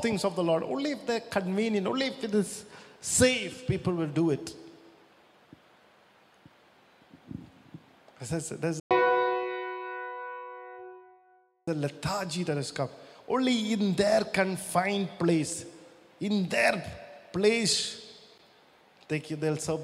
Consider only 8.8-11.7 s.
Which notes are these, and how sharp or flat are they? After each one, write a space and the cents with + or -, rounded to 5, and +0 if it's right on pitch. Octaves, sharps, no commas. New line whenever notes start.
F#4 -5 B4 +0